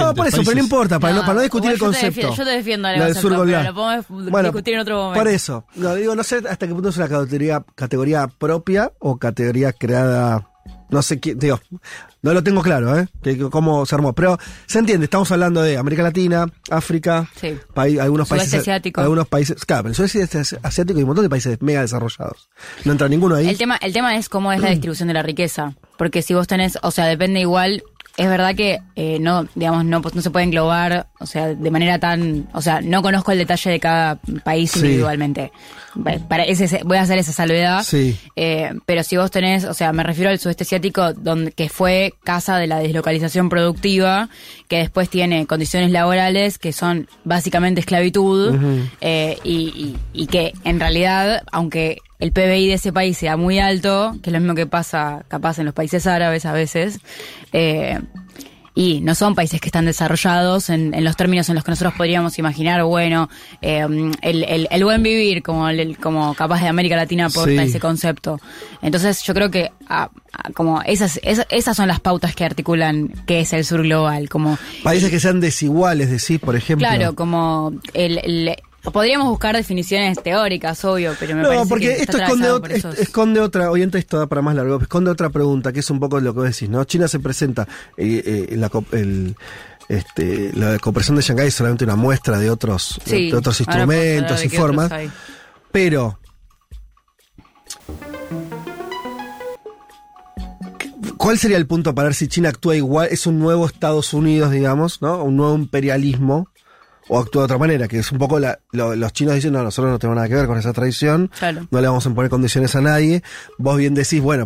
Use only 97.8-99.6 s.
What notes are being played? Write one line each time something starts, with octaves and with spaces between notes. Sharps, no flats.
D#2
D4
C5
E3
A#3
F4
F#4
B5
B3
G#5
B4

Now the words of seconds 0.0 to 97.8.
No, por eso, pero no importa, para no, No, para no discutir el igual yo te concepto. defiendo- yo te defiendo el Lo del pero lo podemos discutir en otro momento. Por eso, no, digo, no sé hasta qué punto es una categoría, categoría propia o categoría creada, no sé qué, digo, no lo tengo claro, ¿eh? Que, que cómo se armó, pero se entiende, estamos hablando de América Latina, África, Sí. algunos Sudeste países, asiático. algunos países, claro, pero el sudeste asiático y un montón de países mega desarrollados. No entra ninguno ahí. El tema, el tema es cómo es la distribución de la riqueza. Porque si vos tenés, o sea, depende igual. Es verdad que eh, no, digamos, no, no se puede englobar, o sea, de manera tan, o sea, no conozco el detalle de cada país Sí. individualmente. Para ese, voy a hacer esa salvedad. Sí. Eh, pero si vos tenés, o sea, me refiero al sudeste asiático, donde que fue casa de la deslocalización productiva, que después tiene condiciones laborales que son básicamente esclavitud, eh, y, y- y que en realidad, aunque el PBI de ese país sea muy alto, que es lo mismo que pasa capaz en los países árabes a veces, eh, y no son países que están desarrollados en, en los términos en los que nosotros podríamos imaginar, bueno, eh, el, el- el buen vivir, como, el- como capaz de América Latina aporta Sí. ese concepto. Entonces yo creo que ah, ah, como esas, esas, esas son las pautas que articulan qué es el sur global, como Países que sean desiguales, decís, por ejemplo. Claro, como el, el- podríamos buscar definiciones teóricas, obvio, pero me No, parece porque que esto esconde, atravesado ot- por est- esos- esconde otra, esto da para más largo, esconde otra pregunta, que es un poco lo que vos decís, ¿no? China se presenta, eh, eh, la, el, este, la cooperación de Shanghái es solamente una muestra de otros, de- Sí, de otros instrumentos y formas, pero